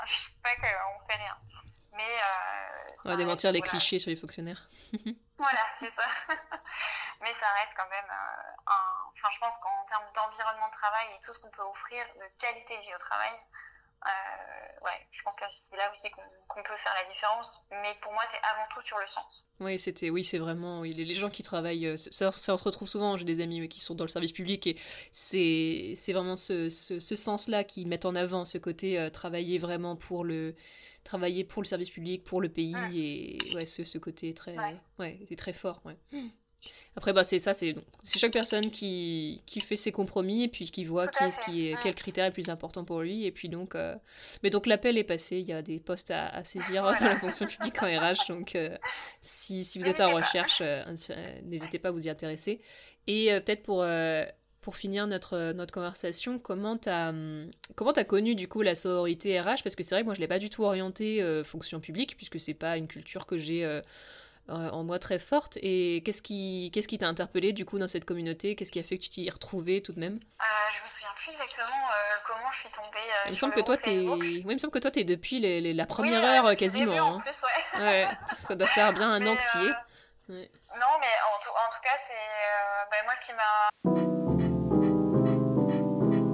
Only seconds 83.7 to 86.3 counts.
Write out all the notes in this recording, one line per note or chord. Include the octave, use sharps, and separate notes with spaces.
D#3 F#3 B3 E4
D2 C3 F3
D#3 G3 B3 D#4 G#4
C3 D#3 G#3 C4 E4
D#3 G3 B3 D4
C3 E3 G#3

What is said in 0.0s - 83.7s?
Je sais pas qu'on fait rien. Mais euh, on va démentir les clichés sur les fonctionnaires. voilà, c'est ça. Mais ça reste quand même euh, un. Enfin, je pense qu'en termes d'environnement de travail et tout ce qu'on peut offrir de qualité de vie au travail, euh, ouais, je pense que c'est là aussi qu'on peut faire la différence. Mais pour moi, c'est avant tout sur le sens. Oui, c'était, oui, c'est vraiment oui, les, gens qui travaillent. Euh, ça, ça, se retrouve souvent. J'ai des amis qui sont dans le service public et c'est, c'est vraiment ce, ce, ce sens-là qui mettent en avant ce côté euh, travailler vraiment pour le travailler pour le service public, pour le pays et ouais, ce, ce côté très, ouais, ouais c'est très fort. Ouais. Après, bah, c'est ça, c'est chaque personne qui, qui fait ses compromis et puis qui voit qui est, qui est, quel critère est plus important pour lui. Et puis donc, euh, mais donc l'appel est passé, il y a des postes à, à saisir dans la fonction publique en RH. Donc, euh, si, si, vous êtes en recherche, euh, n'hésitez pas à vous y intéresser. Et peut-être pour, pour finir notre, notre conversation, comment tu as, comment as connu du coup la sororité RH Parce que c'est vrai que moi je l'ai pas du tout orientée fonction publique, puisque c'est pas une culture que j'ai en moi très forte. Et qu'est-ce qui qu'est-ce qui t'a interpellé du coup dans cette communauté? Qu'est-ce qui a fait que tu t'y retrouvée tout de même? Euh, Je me souviens plus exactement euh, comment je suis tombée. Euh, il me semble que toi t'es, oui, il me semble que toi t'es depuis les, la première heure quasiment. Début, en hein. plus, ouais. ouais. ça doit faire bien un an. Ouais. Non, mais en tout, en tout cas, c'est bah, moi ce qui m'a